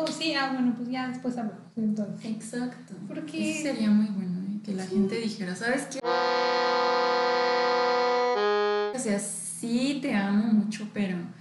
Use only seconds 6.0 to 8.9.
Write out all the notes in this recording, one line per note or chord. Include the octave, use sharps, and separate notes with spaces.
F3 B3
G#3